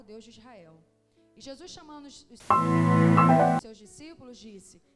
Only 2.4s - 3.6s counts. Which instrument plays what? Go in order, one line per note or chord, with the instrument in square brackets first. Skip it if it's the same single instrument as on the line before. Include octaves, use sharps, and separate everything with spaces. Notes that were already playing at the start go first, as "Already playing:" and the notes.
[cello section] A2 E3 B3 [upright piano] C6 E6
[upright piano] C6 E6
E5 G5
D5 F#5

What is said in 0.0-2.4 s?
Deus de Israel. E Jesus, chamando os